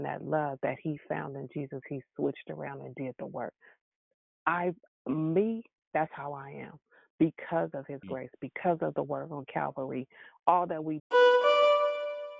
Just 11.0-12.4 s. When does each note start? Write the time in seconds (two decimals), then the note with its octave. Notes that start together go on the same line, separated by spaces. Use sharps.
11.13 B4
11.44 D5